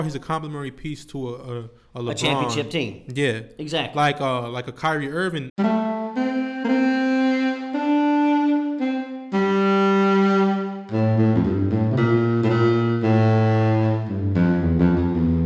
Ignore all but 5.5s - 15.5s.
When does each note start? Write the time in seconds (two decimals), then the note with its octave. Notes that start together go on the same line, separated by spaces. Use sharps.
5.59 G3
5.63 A3
6.16 C4
6.64 A#3
6.69 C4
7.75 D4
8.80 C4
9.33 G3
10.92 A2
11.18 A2
11.36 F2
11.45 G2
11.71 A2
11.91 C3
11.98 A#2
12.43 A2
12.50 A#2
13.03 A2
14.09 G2
14.35 F2
14.62 E2
14.79 F2
14.97 F2
15.15 E2